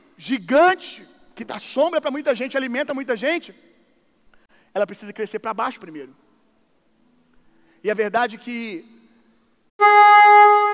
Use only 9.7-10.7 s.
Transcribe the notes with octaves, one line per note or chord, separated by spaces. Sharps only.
G#4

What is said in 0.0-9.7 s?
gigante, que dá sombra para muita gente, alimenta muita gente, ela precisa crescer para baixo primeiro. E a verdade é que